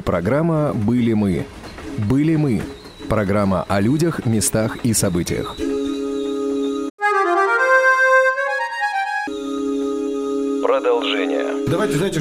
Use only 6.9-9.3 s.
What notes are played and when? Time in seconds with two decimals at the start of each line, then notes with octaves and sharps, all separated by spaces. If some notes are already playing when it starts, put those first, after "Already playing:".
7.01 G#4
7.12 G4
7.24 F4
7.35 G4
7.46 A#4
7.58 C5
8.37 C#5
8.48 G#5
8.59 A#5
8.71 A#5
8.82 G#5
8.93 G5
9.05 G#5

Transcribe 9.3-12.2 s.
Продолжение. Давайте, знаете